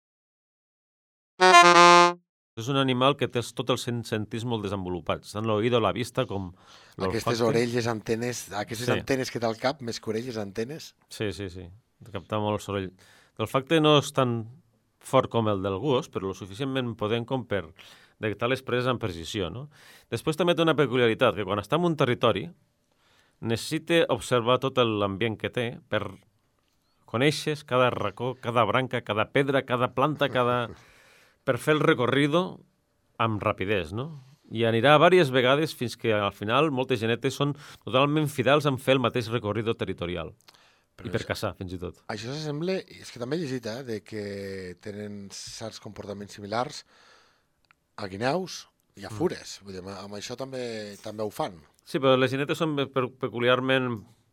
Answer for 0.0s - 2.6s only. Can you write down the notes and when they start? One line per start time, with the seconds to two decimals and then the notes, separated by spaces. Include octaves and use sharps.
1.41 F#3
1.52 F4
1.63 F3
1.74 F3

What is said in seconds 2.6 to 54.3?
És un animal que té tots els sen- sentits molt desenvolupats, tant l'oïdo, la vista com Aquestes orelles, antenes, aquestes Sí. antenes que té al cap, més que orelles, antenes. Sí, sí, sí. De captar molt el. L'olfacte no és tan fort com el del gos, però lo suficientment potent com per detectar les preses amb precisió. No? Després també té una peculiaritat, que quan està en un territori necessita observar tot l'ambient que té per conèixer cada racó, cada branca, cada pedra, cada planta, cada... per fer el recorrido amb rapidesa, no? I anirà diverses vegades fins que al final moltes genetes són totalment fidels en fer el mateix recorrido territorial. Però I per és- caçar, fins i tot. Això s'assembla, és que també he llegit, eh, de que tenen certs comportaments similars a guineus i a fures. Vull dir, amb, això també també ho fan. Sí, però les ginetes són pe- peculiarment